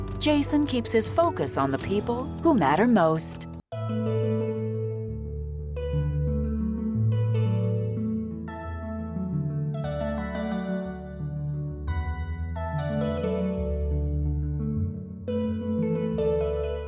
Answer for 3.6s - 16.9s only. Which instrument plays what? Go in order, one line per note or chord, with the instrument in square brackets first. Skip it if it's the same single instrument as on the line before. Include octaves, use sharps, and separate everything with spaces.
[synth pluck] A2 B4 E5
A3 B4
A2 A4 D5
A3 B4
A3 A4
A2
A2
A2
D2
D2
D2
D2
D2 B4
D3
D2
A3
A3
F#3
A3
A2
A3 B4
A2
A4 D5
F#3
A2
E2
A3
E2
E3
E3 E5 A5
E2
A3
E3
F#3
D3
A3
D3
E5
D2 D5 F#5
A3 E5 A5
F#3 F#5 B5
A3 D5 F#5
F#3 D5 F#5
F#3
D2
D2
D3
D3
F#3
D2
E2 F#5 B5
E2
E2
E2
E2 E5 A5
D3
D5 F#5
A3
B4 E5
E2
B4
F#3 A4 D5
F#3
D2
D2
D3
D2
D3
D3
A3
F#2
F#2
F#2
A3 B4
F#2
A3
E3 A4
A3 B4
D2
A4 D5
D2
B4 E5
D2
B4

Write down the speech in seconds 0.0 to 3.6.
Jason keeps his focus on the people who matter most.